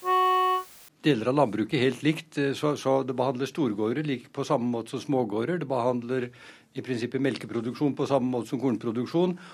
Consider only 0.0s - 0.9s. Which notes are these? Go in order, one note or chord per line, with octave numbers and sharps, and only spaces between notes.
F#4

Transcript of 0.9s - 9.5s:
deler av landbruket helt likt. Eh, så, så det behandler storgårder like på samme måte som smågårder. Det behandler i prinsippet melkeproduksjon på samme måte som kornproduksjon.